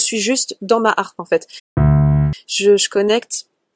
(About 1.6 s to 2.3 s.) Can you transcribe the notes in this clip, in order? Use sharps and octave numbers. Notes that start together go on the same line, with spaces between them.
D2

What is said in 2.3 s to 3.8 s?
Je, je connecte